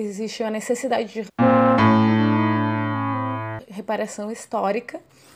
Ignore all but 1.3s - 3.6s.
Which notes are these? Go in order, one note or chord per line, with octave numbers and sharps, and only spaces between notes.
A#2 C4
A2 C#4
D#4
D4
D#4
D4
D#4
D4
C#4
C4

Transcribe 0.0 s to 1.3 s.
existe a necessidade de